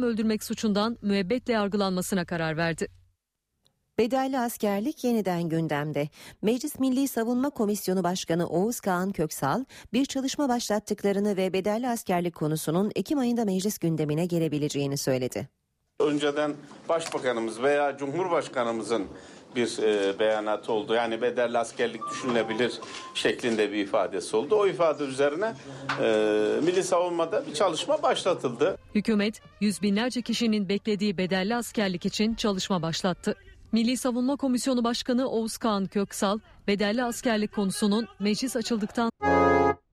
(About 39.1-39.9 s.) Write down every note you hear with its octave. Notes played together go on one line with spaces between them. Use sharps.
F2 C#3 G#4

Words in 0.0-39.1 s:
öldürmek suçundan müebbetle yargılanmasına karar verdi. Bedelli askerlik yeniden gündemde. Meclis Milli Savunma Komisyonu Başkanı Oğuz Kağan Köksal bir çalışma başlattıklarını ve bedelli askerlik konusunun Ekim ayında meclis gündemine gelebileceğini söyledi. Önceden Başbakanımız veya Cumhurbaşkanımızın bir e, beyanatı oldu. Yani bedelli askerlik düşünülebilir şeklinde bir ifadesi oldu. O ifade üzerine e, Milli Savunma'da bir çalışma başlatıldı. Hükümet yüz binlerce kişinin beklediği bedelli askerlik için çalışma başlattı. Milli Savunma Komisyonu Başkanı Oğuz Kağan Köksal, bedelli askerlik konusunun meclis açıldıktan